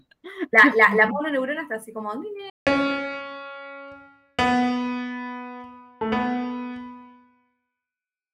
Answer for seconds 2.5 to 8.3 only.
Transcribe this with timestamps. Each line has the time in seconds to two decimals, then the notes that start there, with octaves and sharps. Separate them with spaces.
2.67 C#4
4.39 B3
6.01 A3
6.12 B3